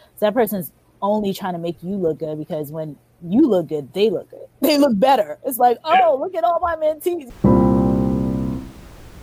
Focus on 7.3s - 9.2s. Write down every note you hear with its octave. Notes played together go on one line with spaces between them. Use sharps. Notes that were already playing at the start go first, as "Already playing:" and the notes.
C2 A#2 G3 C4 F4 B5